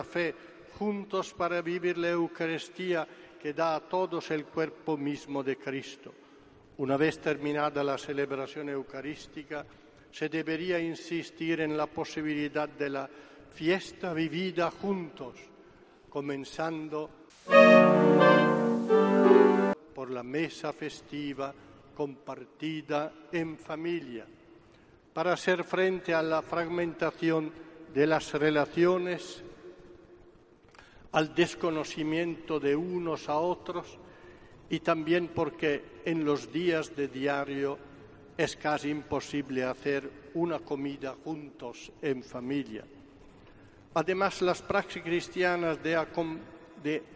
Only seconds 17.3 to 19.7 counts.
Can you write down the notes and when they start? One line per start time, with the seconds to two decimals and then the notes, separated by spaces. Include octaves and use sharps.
17.50 D#3 F#3 A#3 D4 C#5 D#5
18.20 C5 D5
18.89 G3 B3 D4 G4 A4
19.24 F#4 G#4